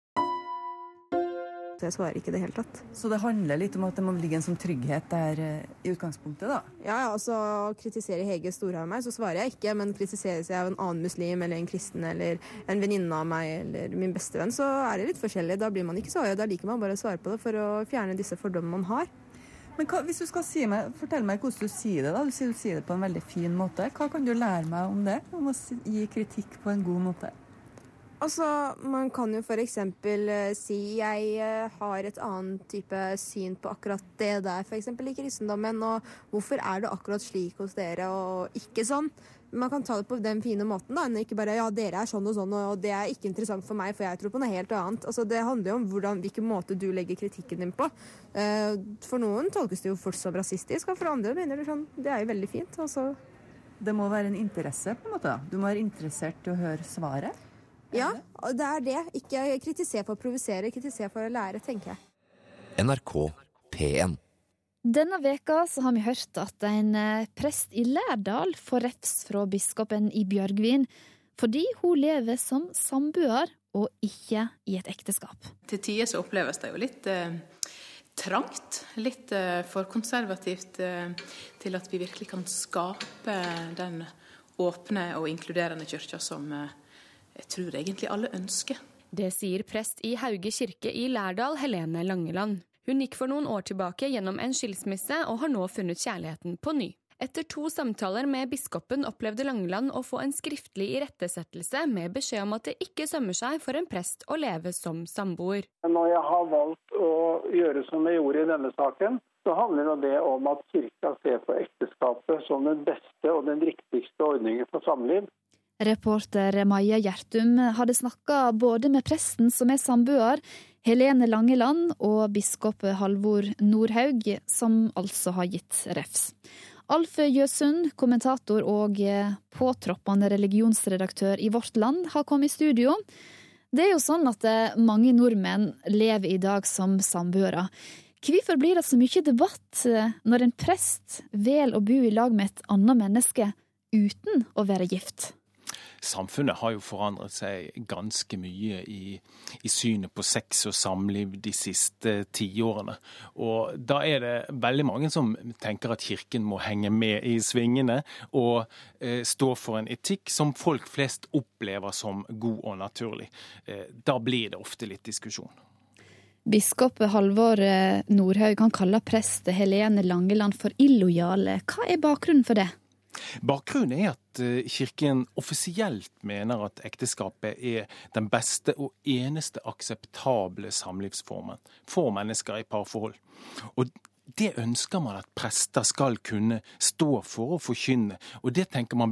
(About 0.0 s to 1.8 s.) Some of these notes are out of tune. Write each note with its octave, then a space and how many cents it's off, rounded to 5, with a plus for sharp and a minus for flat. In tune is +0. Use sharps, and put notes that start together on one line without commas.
F4 +10 B5 +0
F4 +0 C5 -5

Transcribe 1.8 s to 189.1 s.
Så jeg svarer ikke i det hele tatt. Så det handler litt om at det må ligge en sånn trygghet der i utgangspunktet, da? Ja, altså kritiserer Hege Storhaug meg, så svarer jeg ikke. Men kritiseres jeg av en annen muslim eller en kristen eller en venninne av meg eller min bestevenn, så er det litt forskjellig. Da blir man ikke såra. Da liker man bare å svare på det for å fjerne disse fordommene man har. Men hva, hvis du skal si meg, Fortell meg hvordan du sier det. da. Du sier du sier det på en veldig fin måte. Hva kan du lære meg om det? Om å gi kritikk på en god måte? Altså, Man kan jo f.eks. Uh, si jeg uh, har et annet type syn på akkurat det der, f.eks. i kristendommen. Og hvorfor er det akkurat slik hos dere, og ikke sånn? Man kan ta det på den fine måten, da, enn ikke bare ja, dere er sånn og sånn, og det er ikke interessant for meg, for jeg tror på noe helt annet. Altså, Det handler jo om hvordan, hvilken måte du legger kritikken din på. Uh, for noen tolkes det jo fort som rasistisk, og for andre mener du sånn Det er jo veldig fint. altså. Det må være en interesse, på en måte? da. Du må være interessert i å høre svaret? Ja, og det er det. Ikke kritiser for å provosere, kritiser for å lære, tenker jeg. NRK P1. Denne veka så har vi hørt at en eh, prest i Lærdal får refs fra biskopen i Bjørgvin fordi hun lever som samboer og ikke i et ekteskap. Til tider så oppleves det jo litt eh, trangt. Litt eh, for konservativt eh, til at vi virkelig kan skape den åpne og inkluderende kirka som eh, jeg tror egentlig alle ønsker. Det sier prest i Hauge kirke i Lærdal, Helene Langeland. Hun gikk for noen år tilbake gjennom en skilsmisse og har nå funnet kjærligheten på ny. Etter to samtaler med biskopen opplevde Langeland å få en skriftlig irettesettelse med beskjed om at det ikke sømmer seg for en prest å leve som samboer. Når jeg har valgt å gjøre som jeg gjorde i denne saken, så handler det om at kirka ser på ekteskapet som den beste og den riktigste ordningen for samliv. Reporter Maja Gjertum hadde snakka både med presten som er samboer, Helene Langeland, og biskop Halvor Nordhaug, som altså har gitt refs. Alf Jøsund, kommentator og påtroppende religionsredaktør i Vårt Land, har kommet i studio. Det er jo sånn at mange nordmenn lever i dag som samboere. Hvorfor blir det så mye debatt når en prest velger å bo i lag med et annet menneske uten å være gift? Samfunnet har jo forandret seg ganske mye i, i synet på sex og samliv de siste tiårene. Og da er det veldig mange som tenker at kirken må henge med i svingene og eh, stå for en etikk som folk flest opplever som god og naturlig. Eh, da blir det ofte litt diskusjon. Biskop Halvor Nordhaug han kaller prest Helene Langeland for illojale. Hva er bakgrunnen for det? Bakgrunnen er at Kirken offisielt mener at ekteskapet er den beste og eneste akseptable samlivsformen for mennesker i parforhold. Og det ønsker man at prester skal kunne stå for og forkynne, og det tenker man